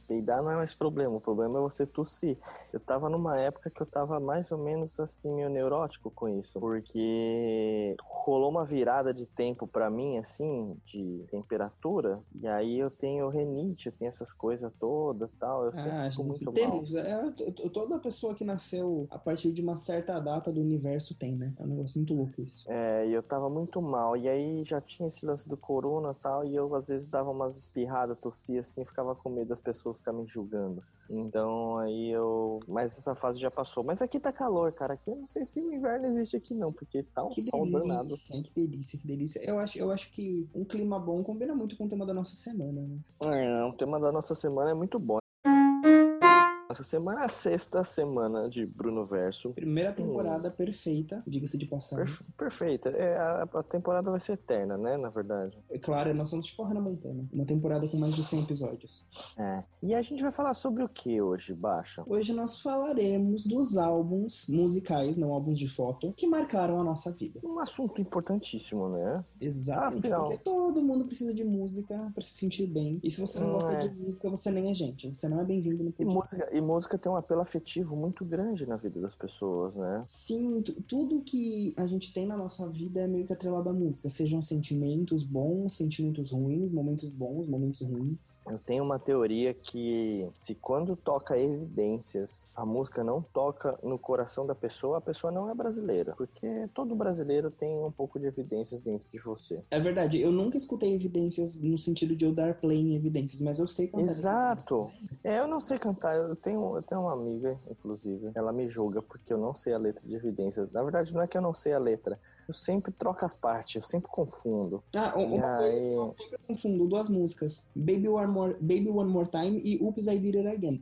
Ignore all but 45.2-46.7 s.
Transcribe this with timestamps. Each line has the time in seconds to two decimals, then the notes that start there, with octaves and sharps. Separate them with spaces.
45.45 C#4
45.84 D#4
46.22 F4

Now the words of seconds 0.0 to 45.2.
Peidar não é mais problema, o problema é você tossir. Eu tava numa época que eu tava mais ou menos assim, meio neurótico com isso, porque rolou uma virada de tempo pra mim, assim, de temperatura, e aí eu tenho renite, eu tenho essas coisas todas e tal, eu sempre Ah, fico muito mal. temos. É, toda pessoa que nasceu a partir de uma certa data do universo tem, né? É um negócio muito louco isso. É, e eu tava muito mal. E aí já tinha esse lance do corona e tal, e eu às vezes dava umas espirradas, tossia assim, ficava com medo das pessoas ficarem julgando. Então aí eu. Mas essa fase já passou. Mas aqui tá calor, cara. Aqui eu não sei se o inverno existe aqui não, porque tá um Que sol danado. delícia, que delícia, que delícia. Eu acho, eu acho que um clima bom combina muito com o tema da nossa semana, né? É, o tema da nossa semana é muito bom.